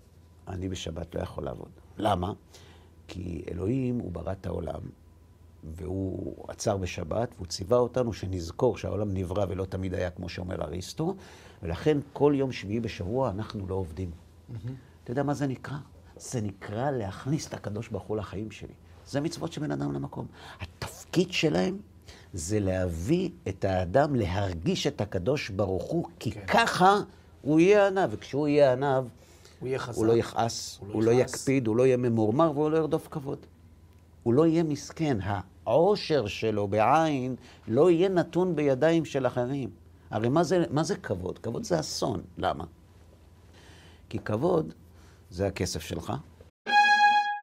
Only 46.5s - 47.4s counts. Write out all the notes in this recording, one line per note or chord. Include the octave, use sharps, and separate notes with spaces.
G#5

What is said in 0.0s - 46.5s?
אני בשבת לא יכול לעבוד. למה? כי אלוהים, הוא ברא את העולם, והוא עצר בשבת, והוא ציווה אותנו שנזכור שהעולם נברא ולא תמיד היה כמו שאומר אריסטו, ולכן כל יום שביעי בשבוע אנחנו לא עובדים. אתה יודע מה זה נקרא? זה נקרא להכניס את הקדוש ברוך הוא לחיים שלי. זה מצוות שבין אדם למקום. התפקיד שלהם זה להביא את האדם להרגיש את הקדוש ברוך הוא, כי כן. ככה הוא יהיה עניו, וכשהוא יהיה עניו, הוא יהיה חזק. הוא לא יכעס, הוא לא הוא לא. יקפיד, הוא לא יהיה ממורמר והוא לא ירדוף כבוד. הוא לא יהיה מסכן. העושר שלו בעין לא יהיה נתון בידיים של אחרים. הרי מה זה, מה זה כבוד? כבוד זה אסון. למה? כי כבוד זה הכסף שלך,